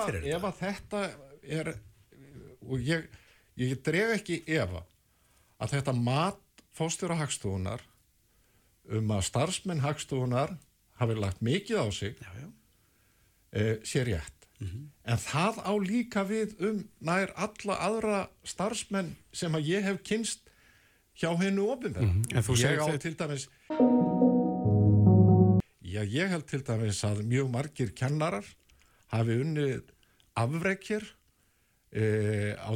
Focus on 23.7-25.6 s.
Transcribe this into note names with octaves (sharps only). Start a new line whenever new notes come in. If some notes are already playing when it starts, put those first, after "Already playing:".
Already playing: D#4
B3
F#3
B3
D#4
G#2
G#2
F#3
F#3